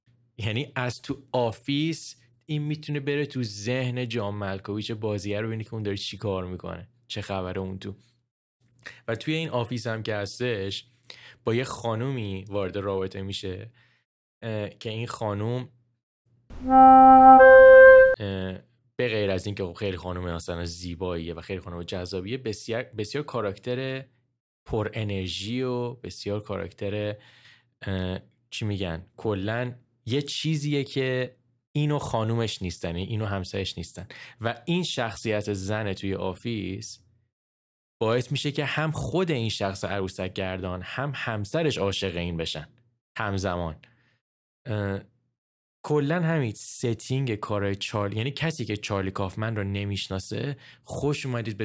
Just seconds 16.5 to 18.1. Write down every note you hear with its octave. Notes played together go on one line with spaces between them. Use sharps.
C4
C5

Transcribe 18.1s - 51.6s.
به غیر از اینکه خب خیلی خانم مثلا زیباییه و خیلی خانم جذابیه بسیار بسیار کاراکتر پر انرژی و بسیار کاراکتر چی میگن؟ کلا یه چیزیه که اینو خانومش نیستن اینو همسایش نیستن. و این شخصیت زن توی office باعث میشه که هم خود این شخص عروسک گردان هم همسرش عاشق این بشن. همزمان. کلا همین setting کارهای چارلی یعنی کسی که چارلی کافمن رو نمی‌شناسه خوش اومدید به